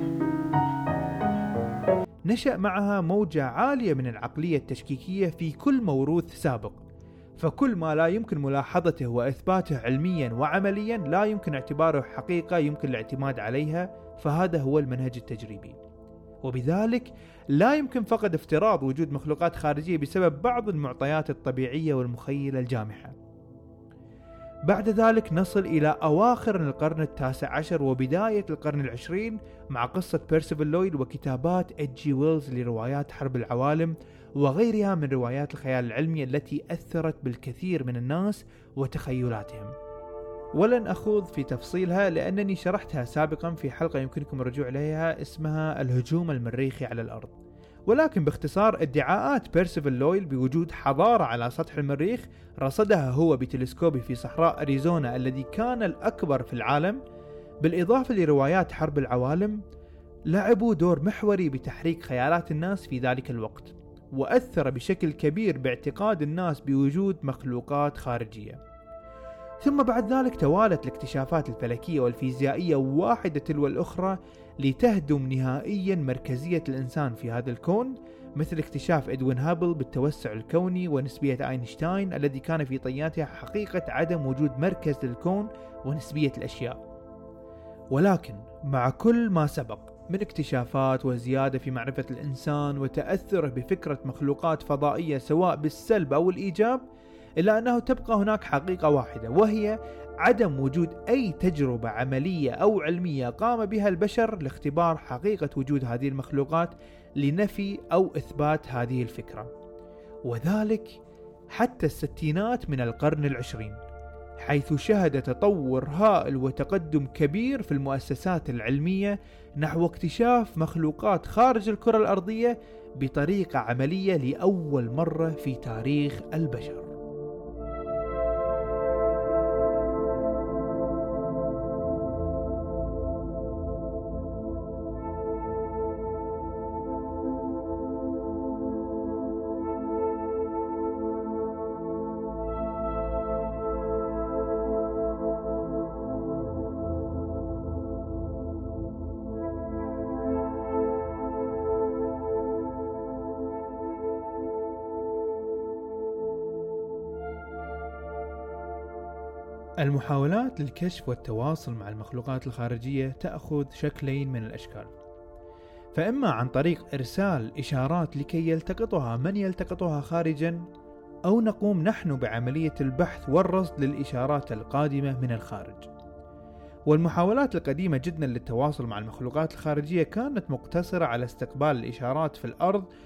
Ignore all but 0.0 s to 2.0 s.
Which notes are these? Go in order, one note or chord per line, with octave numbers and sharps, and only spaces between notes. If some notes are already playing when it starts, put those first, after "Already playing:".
Already playing: C#3 E3
D#4
C#3 F#5 A#5
E2 D#5
G#3 D#5 F#5
A#2
D#5
F#3 C#5 E5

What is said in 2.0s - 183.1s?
نشأ معها موجة عالية من العقلية التشكيكية في كل موروث سابق. فكل ما لا يمكن ملاحظته وإثباته علميا وعمليا لا يمكن اعتباره حقيقة يمكن الاعتماد عليها فهذا هو المنهج التجريبي. وبذلك لا يمكن فقط افتراض وجود مخلوقات خارجية بسبب بعض المعطيات الطبيعية والمخيلة الجامحة. بعد ذلك نصل إلى أواخر القرن التاسع عشر وبداية القرن العشرين مع قصة بيرسيفل لويد وكتابات إتش جي ويلز لروايات حرب العوالم وغيرها من روايات الخيال العلمي التي أثرت بالكثير من الناس وتخيلاتهم. ولن أخوض في تفصيلها لأنني شرحتها سابقا في حلقة يمكنكم الرجوع إليها اسمها الهجوم المريخي على الأرض. ولكن باختصار ادعاءات بيرسيفل لويل بوجود حضارة على سطح المريخ رصدها هو بتلسكوبه في صحراء أريزونا الذي كان الأكبر في العالم. بالإضافة لروايات حرب العوالم لعبوا دور محوري بتحريك خيالات الناس في ذلك الوقت وأثر بشكل كبير باعتقاد الناس بوجود مخلوقات خارجية. ثم بعد ذلك توالت الاكتشافات الفلكية والفيزيائية واحدة تلو الأخرى لتهدم نهائيا مركزية الإنسان في هذا الكون مثل اكتشاف إدوين هابل بالتوسع الكوني ونسبية أينشتاين الذي كان في طياتها حقيقة عدم وجود مركز للكون ونسبية الأشياء. ولكن مع كل ما سبق من اكتشافات وزيادة في معرفة الإنسان وتأثره بفكرة مخلوقات فضائية سواء بالسلب أو الإيجاب إلا أنه تبقى هناك حقيقة واحدة وهي عدم وجود أي تجربة عملية أو علمية قام بها البشر لاختبار حقيقة وجود هذه المخلوقات لنفي أو إثبات هذه الفكرة. وذلك حتى الستينات من القرن العشرين حيث شهد تطور هائل وتقدم كبير في المؤسسات العلمية نحو اكتشاف مخلوقات خارج الكرة الأرضية بطريقة عملية لأول مرة في تاريخ البشر. المحاولات للكشف والتواصل مع المخلوقات الخارجية تأخذ شكلين من الأشكال. فإما عن طريق إرسال إشارات لكي يلتقطها من يلتقطها خارجا أو نقوم نحن بعملية البحث والرصد للإشارات القادمة من الخارج. والمحاولات القديمة جدا للتواصل مع المخلوقات الخارجية كانت مقتصرة على استقبال الإشارات في الأرض